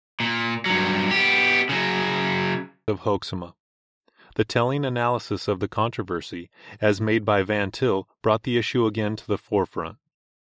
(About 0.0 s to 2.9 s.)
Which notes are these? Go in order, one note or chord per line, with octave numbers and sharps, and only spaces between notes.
A#2
G2 F#3
B3 G4
C#3 F#3